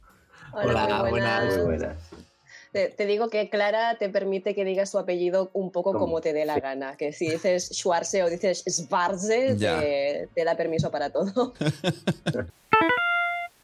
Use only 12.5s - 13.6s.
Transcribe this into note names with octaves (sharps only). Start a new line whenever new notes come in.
A4
E4
B4
F5